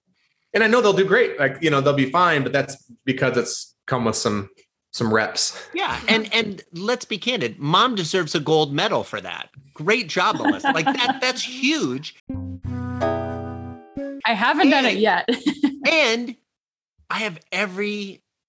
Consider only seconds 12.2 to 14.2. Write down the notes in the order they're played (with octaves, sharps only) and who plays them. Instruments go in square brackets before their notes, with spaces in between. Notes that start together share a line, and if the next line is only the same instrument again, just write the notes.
[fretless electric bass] F#2 C4
[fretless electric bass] F#2 B2 [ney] B3
[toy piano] E4 G#4 D5 [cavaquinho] G4 E5 D#6
[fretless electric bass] C#4 [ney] C#5